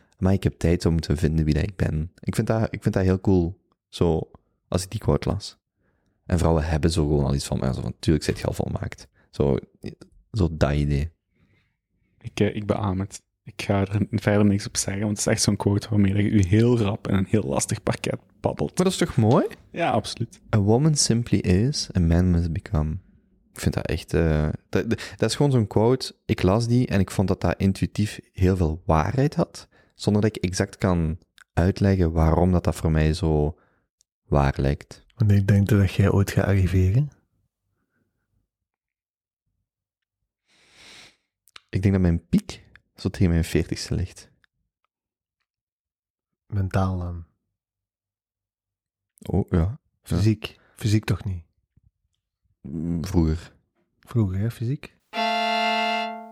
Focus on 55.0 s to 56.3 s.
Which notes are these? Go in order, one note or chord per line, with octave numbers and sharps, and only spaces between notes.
A3 F5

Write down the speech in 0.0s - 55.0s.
maar ik heb tijd om te vinden wie dat ik ben. Ik vind dat, ik vind dat heel cool, zo, als ik die quote las. En vrouwen hebben zo gewoon al iets van, maar zo van, natuurlijk zit je al volmaakt. Zo, zo dat idee. Ik, eh, ik beaam het. Ik ga er verder niks op zeggen, want het is echt zo'n quote waarmee je u heel rap in een heel lastig parket babbelt. Maar dat is toch mooi? Ja, absoluut. A woman simply is, a man must become. Ik vind dat echt, eh, dat, dat is gewoon zo'n quote. Ik las die en ik vond dat dat intuïtief heel veel waarheid had, zonder dat ik exact kan uitleggen waarom dat, dat voor mij zo waar lijkt. Want ik denk dat jij ooit gaat arriveren. Ik denk dat mijn piek zo tegen mijn veertigste ligt. Mentaal dan. Oh, ja. Fysiek. Fysiek toch niet. Mm, Vroeger, Vroeger, hè, fysiek?